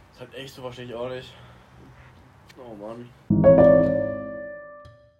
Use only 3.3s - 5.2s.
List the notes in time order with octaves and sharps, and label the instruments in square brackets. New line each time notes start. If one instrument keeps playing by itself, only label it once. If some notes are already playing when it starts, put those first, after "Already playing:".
Already playing: [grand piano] G#1 G#2 E3
C#5
D5